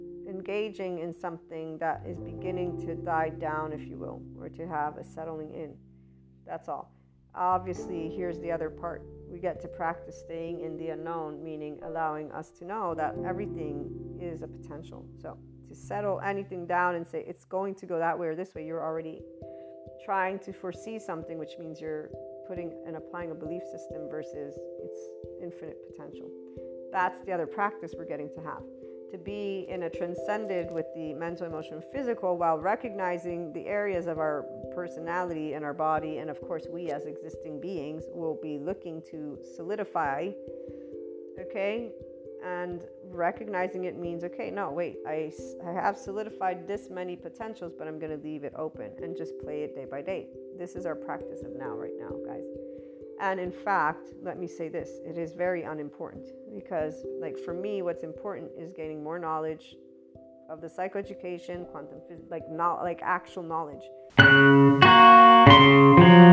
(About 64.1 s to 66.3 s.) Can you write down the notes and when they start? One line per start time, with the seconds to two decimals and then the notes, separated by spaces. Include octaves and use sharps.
64.19 C#3 F#6
64.82 A#3 F#4
65.47 C#3 C6
65.97 F3 F#3